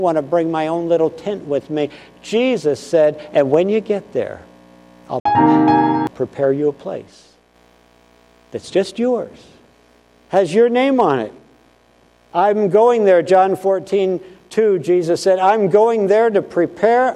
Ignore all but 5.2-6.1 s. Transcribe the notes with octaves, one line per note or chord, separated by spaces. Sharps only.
G#5
C3 D#3 A#3 A#5
G#5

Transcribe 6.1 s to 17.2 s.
prepare you a place that's just yours, has your name on it. I'm going there, John 14, 2, Jesus said, I'm going there to prepare